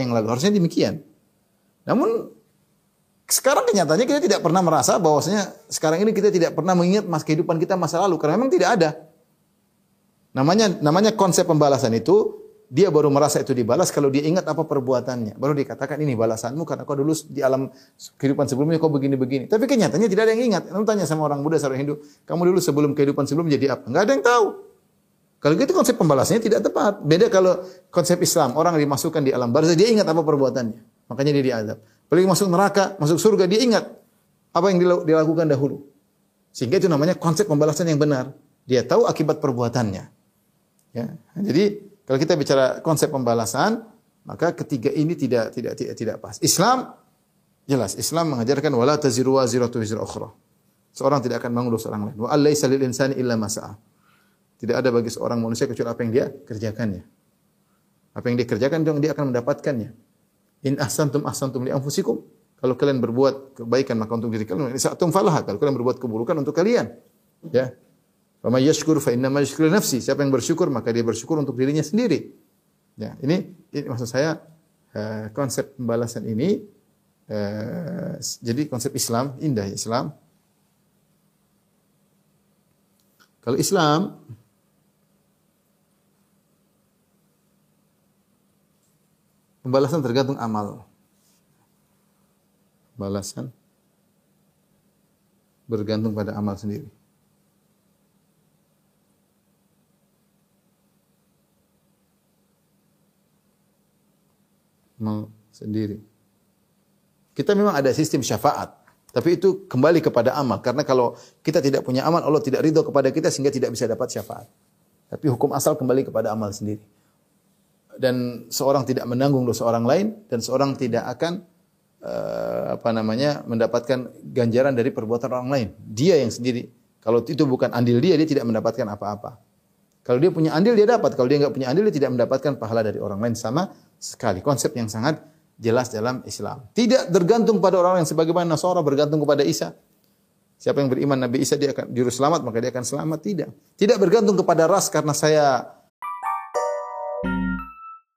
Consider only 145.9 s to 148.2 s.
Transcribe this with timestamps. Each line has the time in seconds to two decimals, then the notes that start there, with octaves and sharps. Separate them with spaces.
146.02 B5 D6
146.23 G5 A5 A#5 C#6 D6
146.54 B4 D5 D#5 F#5 A#5 B5
147.23 G#1 F#3 C4 A#5 F6 A#6
147.59 E6